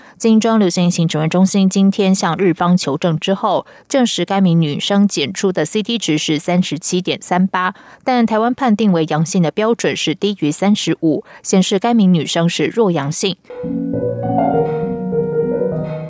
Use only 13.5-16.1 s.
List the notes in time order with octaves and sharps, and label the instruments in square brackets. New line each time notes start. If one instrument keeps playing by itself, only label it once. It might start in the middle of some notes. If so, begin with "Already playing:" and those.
Already playing: [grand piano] B4
[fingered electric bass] F3 A#3 C#4
[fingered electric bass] A#2 [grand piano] B4
[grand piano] C#5
[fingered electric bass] F3 A#3 C#4 [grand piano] F#5
[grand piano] F5
[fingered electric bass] D#3 [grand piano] A#4
[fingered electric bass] F#3 B3
[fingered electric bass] D#3 [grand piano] A#4
[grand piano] A#4
[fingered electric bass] F#3 B3
[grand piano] B4
[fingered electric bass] D#3 [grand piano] D#5